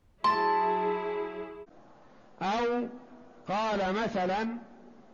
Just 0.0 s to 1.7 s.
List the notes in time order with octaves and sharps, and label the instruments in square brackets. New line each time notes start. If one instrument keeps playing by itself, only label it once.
[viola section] F#3 E4 G#4 [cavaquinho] A5 [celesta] C6